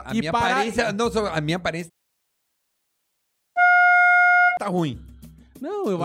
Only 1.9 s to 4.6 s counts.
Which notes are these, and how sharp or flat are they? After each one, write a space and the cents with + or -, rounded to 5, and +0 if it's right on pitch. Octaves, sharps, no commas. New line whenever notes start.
F5 +40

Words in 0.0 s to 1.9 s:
A e minha parar- aparência. Não, só, a minha aparência